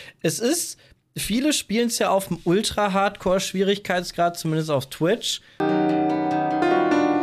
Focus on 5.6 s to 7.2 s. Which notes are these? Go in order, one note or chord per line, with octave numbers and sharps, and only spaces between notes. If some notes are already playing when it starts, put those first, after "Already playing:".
Already playing: F#2 D#3 G4
F#3
F#2
B3
D#3
D#3
F4
G3 F#4
B3 D4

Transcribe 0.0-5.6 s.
Es ist, viele spielen es ja auf dem Ultra-Hardcore-Schwierigkeitsgrad, zumindest auf Twitch.